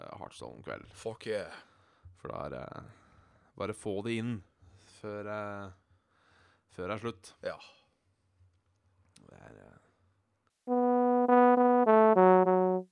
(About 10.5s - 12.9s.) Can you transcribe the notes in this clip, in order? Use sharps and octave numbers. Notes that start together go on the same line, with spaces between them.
B3
B3
B3
A3
F#3
F#3